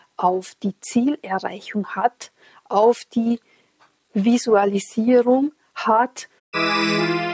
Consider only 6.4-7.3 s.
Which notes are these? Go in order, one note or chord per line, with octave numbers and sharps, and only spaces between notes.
E3 G#3 D6 B6 D#7 E7
F4